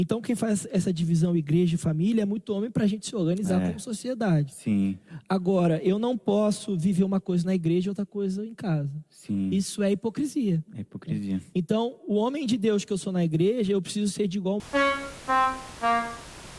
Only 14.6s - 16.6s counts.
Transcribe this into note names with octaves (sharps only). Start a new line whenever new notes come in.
C#4
C4
A#3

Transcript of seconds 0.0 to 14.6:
Então, quem faz essa divisão igreja e família é muito homem para a gente se organizar É. como sociedade. Sim. Agora, eu não posso viver uma coisa na igreja e outra coisa em casa. Sim. Isso é hipocrisia. É hipocrisia. Então, o homem de Deus que eu sou na igreja, eu preciso ser de igual